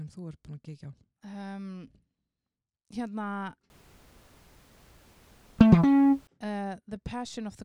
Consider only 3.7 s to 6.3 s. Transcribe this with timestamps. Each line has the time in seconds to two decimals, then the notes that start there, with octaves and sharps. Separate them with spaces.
5.61 A3
5.72 E3
5.83 C#4